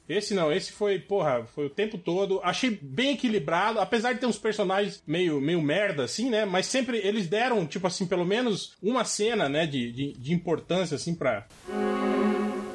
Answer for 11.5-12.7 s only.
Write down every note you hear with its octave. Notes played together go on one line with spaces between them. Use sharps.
G#3 C4 F#4 C#5